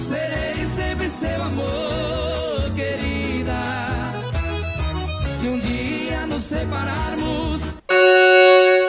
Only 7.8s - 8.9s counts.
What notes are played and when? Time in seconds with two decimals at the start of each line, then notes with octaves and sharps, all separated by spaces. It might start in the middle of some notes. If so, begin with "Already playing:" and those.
7.90 F#4 C#5